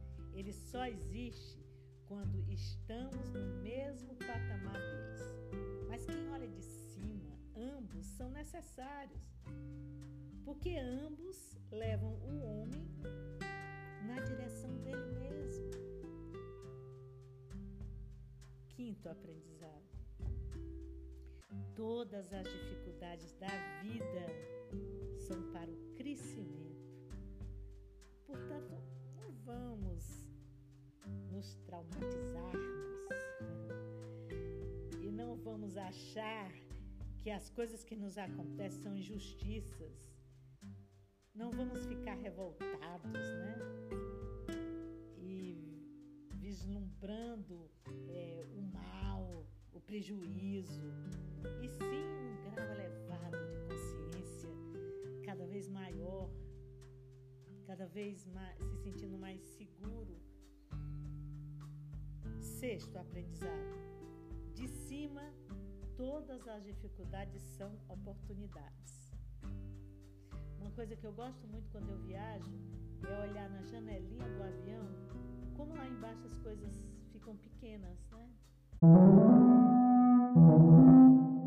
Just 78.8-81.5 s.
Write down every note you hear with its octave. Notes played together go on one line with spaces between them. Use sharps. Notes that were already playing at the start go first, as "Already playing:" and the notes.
E3
F#3
G3
A3
B3
E3
D#3
E3
C4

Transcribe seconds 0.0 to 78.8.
Ele só existe quando estamos no mesmo patamar deles. Mas quem olha de cima, ambos são necessários, porque ambos levam o homem na direção dele mesmo quinto aprendizado. Todas as dificuldades da vida são para o crescimento. Portanto, não vamos nos traumatizarmos E não vamos achar que as coisas que nos acontecem são injustiças. Não vamos ficar revoltados, né? Vislumbrando é, o mal, o prejuízo. E sim um grau elevado de consciência, cada vez maior, cada vez mais, se sentindo mais seguro Sexto aprendizado: de cima, todas as dificuldades são oportunidades. Uma coisa que eu gosto muito quando eu viajo é olhar na janelinha do avião como lá embaixo as coisas ficam pequenas, né?